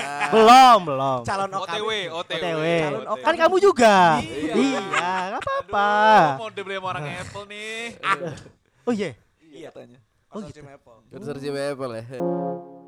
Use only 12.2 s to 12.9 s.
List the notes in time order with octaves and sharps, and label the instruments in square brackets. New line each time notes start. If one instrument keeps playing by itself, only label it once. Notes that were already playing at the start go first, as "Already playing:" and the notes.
Already playing: [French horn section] C#3 F3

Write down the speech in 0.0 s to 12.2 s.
Belum, belum. Calon OKB. OTW, OTW. OTW. Calon OKB. Kan kamu juga. Iya. Iya, nggak apa-apa. Mau dibeli sama orang Apple nih. Oh iya. Iya katanya. Oh Konsorsium Apple. Konsorsium Apple ya.